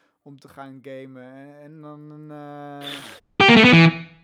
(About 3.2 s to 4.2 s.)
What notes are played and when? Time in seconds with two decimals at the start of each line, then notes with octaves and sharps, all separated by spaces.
3.41 G4
3.49 A#3
3.57 A3
3.65 B3
3.73 E3